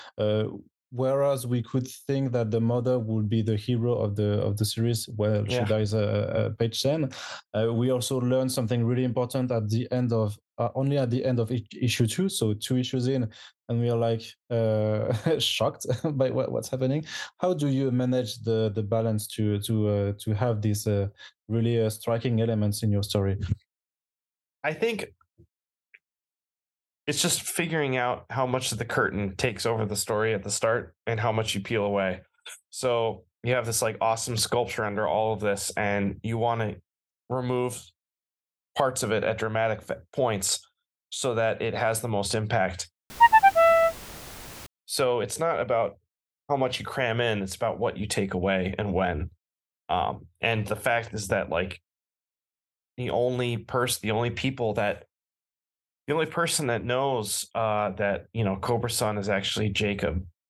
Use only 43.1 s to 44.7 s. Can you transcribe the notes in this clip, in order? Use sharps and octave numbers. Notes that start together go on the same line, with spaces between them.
A#5
A5
G5
E5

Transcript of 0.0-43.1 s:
uh, whereas we could think that the mother would be the hero of the of the series well yeah. she dies uh, uh, page 10 uh, we also learned something really important at the end of uh, only at the end of issue two so two issues in and we are like uh, shocked by what, what's happening. How do you manage the the balance to to uh, to have these really striking elements in your story? I think it's just figuring out how much of the curtain takes over the story at the start and how much you peel away. So you have this like awesome sculpture under all of this, and you want to remove parts of it at dramatic points so that it has the most impact.